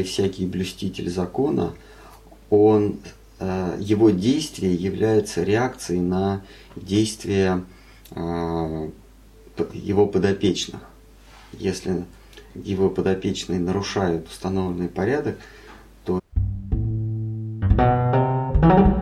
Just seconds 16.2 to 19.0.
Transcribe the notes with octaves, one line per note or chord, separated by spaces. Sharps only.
G2
A2
G2
A2
B2
C3
D3
E3
F#3
G3
A3